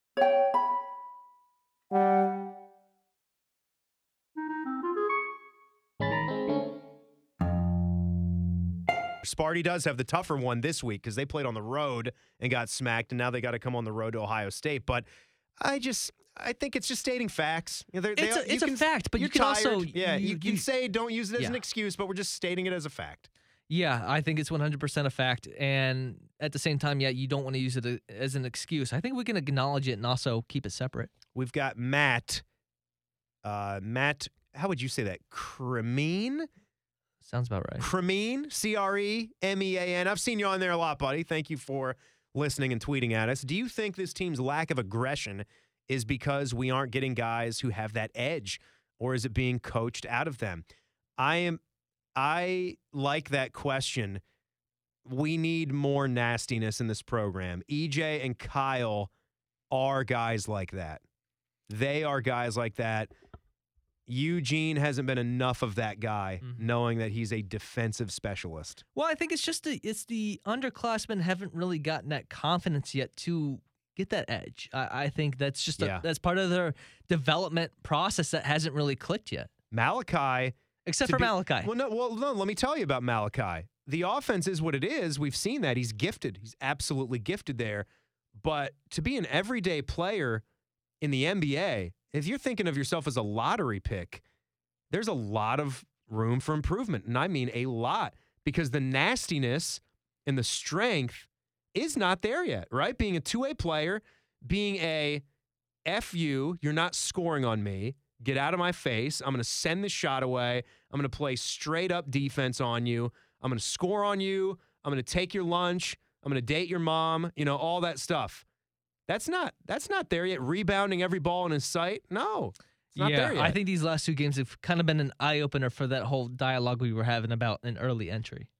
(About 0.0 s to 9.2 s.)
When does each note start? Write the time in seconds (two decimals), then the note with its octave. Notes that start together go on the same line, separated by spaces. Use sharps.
0.17 C#5 G5
0.54 B5
1.92 G3 F#5
4.37 D#4
4.49 D#4
4.66 C4
4.83 F4
4.96 G#4
5.09 C#6
6.00 A1 G#3 C#4 B5 A6
6.11 D#3 A#5 B5
6.28 G#3 C4
6.48 D3 A3 C#4
7.41 F2
8.89 F5